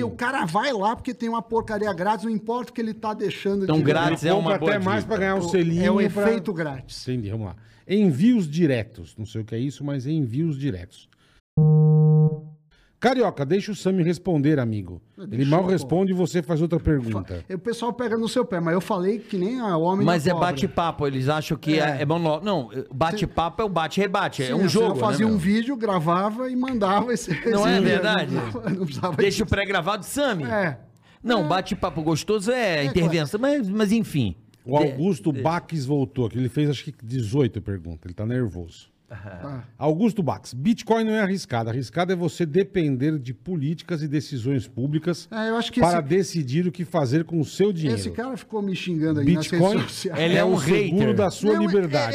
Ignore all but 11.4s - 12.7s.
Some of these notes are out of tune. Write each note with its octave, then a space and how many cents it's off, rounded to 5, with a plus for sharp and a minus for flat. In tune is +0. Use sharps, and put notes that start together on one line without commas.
D#3 -15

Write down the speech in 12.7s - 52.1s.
Carioca, deixa o Sami responder, amigo. Ele mal eu, pô. responde e você faz outra pergunta. O pessoal pega no seu pé, mas eu falei que nem a homem Mas da é cobra. bate-papo, eles acham que é, É. é. Não, bate-papo é o bate-rebate, é Sim, um assim, jogo, Eu fazia né, um meu? vídeo, gravava e mandava esse. Não é verdade? Não não precisava Deixa o pré-gravado, Sami. É. Não, bate-papo gostoso é, intervenção, mas, mas enfim. O Augusto Baques voltou aqui. Ele fez acho que 18 perguntas. Ele tá nervoso. Tá. Augusto Bax, Bitcoin não é arriscado. Arriscado é você depender de políticas e decisões públicas É, eu acho que para esse- decidir o que fazer com o seu dinheiro. Esse cara ficou me xingando aí Bitcoin nas redes sociais. Ele é o um seguro hater. da sua Não, é- liberdade.